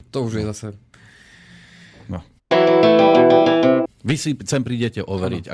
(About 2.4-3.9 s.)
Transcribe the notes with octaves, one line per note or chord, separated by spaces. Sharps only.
E3 F#3 E4
F#3
A3
G3
B2
G3
E3
C3